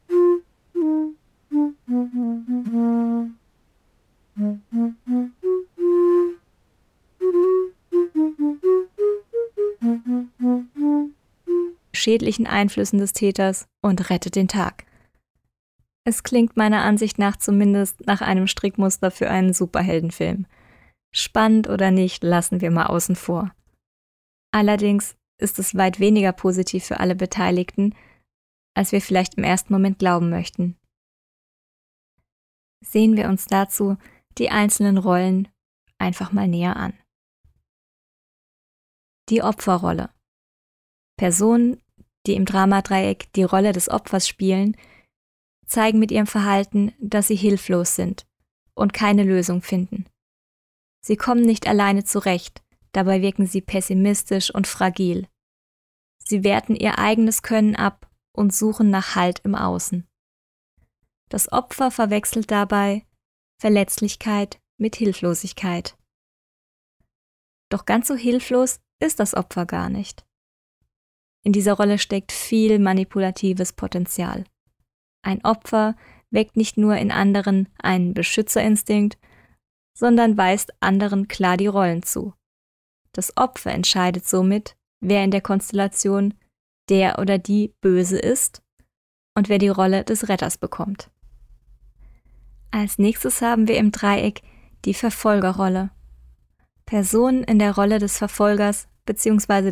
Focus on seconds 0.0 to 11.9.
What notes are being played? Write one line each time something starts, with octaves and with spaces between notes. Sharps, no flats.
F4
F4
D#4
D4
B3
B3
A#3
B3
G#3
A#3
G#3
A#3
B3
F#4
F4
F#4
F4
F#4
F4
D#4
D4
F#4
G#4
A#4
G#4
A#3
B3
B3
D4
F4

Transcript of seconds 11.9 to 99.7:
schädlichen Einflüssen des Täters und rettet den Tag. Es klingt meiner Ansicht nach zumindest nach einem Strickmuster für einen Superheldenfilm. Spannend oder nicht, lassen wir mal außen vor. Allerdings ist es weit weniger positiv für alle Beteiligten, als wir vielleicht im ersten Moment glauben möchten. Sehen wir uns dazu die einzelnen Rollen einfach mal näher an. Die Opferrolle. Personen, die im Dramadreieck die Rolle des Opfers spielen, zeigen mit ihrem Verhalten, dass sie hilflos sind und keine Lösung finden. Sie kommen nicht alleine zurecht, dabei wirken sie pessimistisch und fragil. Sie werten ihr eigenes Können ab und suchen nach Halt im Außen. Das Opfer verwechselt dabei Verletzlichkeit mit Hilflosigkeit. Doch ganz so hilflos ist das Opfer gar nicht. In dieser Rolle steckt viel manipulatives Potenzial. Ein Opfer weckt nicht nur in anderen einen Beschützerinstinkt, sondern weist anderen klar die Rollen zu. Das Opfer entscheidet somit, wer in der Konstellation der oder die Böse ist und wer die Rolle des Retters bekommt. Als nächstes haben wir im Dreieck die Verfolgerrolle. Personen in der Rolle des Verfolgers bzw.